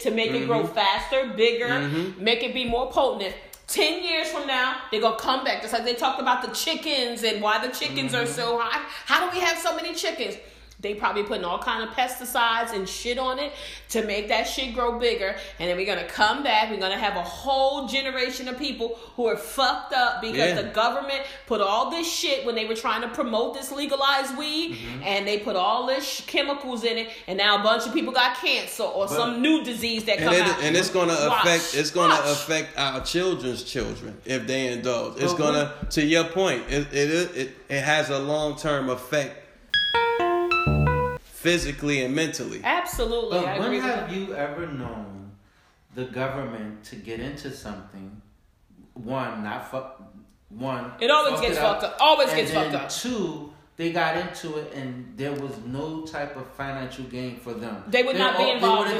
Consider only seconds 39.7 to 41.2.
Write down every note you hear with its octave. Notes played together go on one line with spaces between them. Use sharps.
G#6
A#4
F4
E6
D2
B4